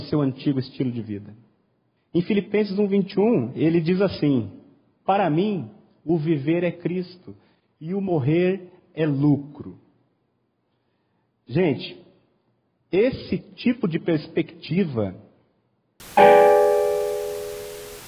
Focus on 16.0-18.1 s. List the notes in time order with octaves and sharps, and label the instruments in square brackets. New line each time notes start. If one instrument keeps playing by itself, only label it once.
[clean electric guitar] G#4 B4 D5 G5 G#5